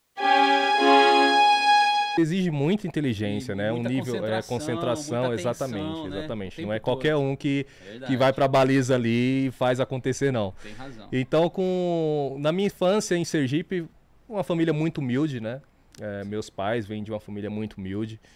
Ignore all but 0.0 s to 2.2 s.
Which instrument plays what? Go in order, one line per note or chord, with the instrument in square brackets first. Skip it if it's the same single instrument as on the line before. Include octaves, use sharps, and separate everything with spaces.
[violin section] C#4 G4 G#5
C#4 F4 G#4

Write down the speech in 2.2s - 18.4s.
exige muita inteligência, e né? Um nível, concentração, é, concentração, exatamente, né? exatamente. Não é qualquer um que, que vai pra baliza ali e faz acontecer, não. Tem razão. Então, com, na minha infância em Sergipe, uma família muito humilde, né? É, meus pais vêm de uma família muito humilde.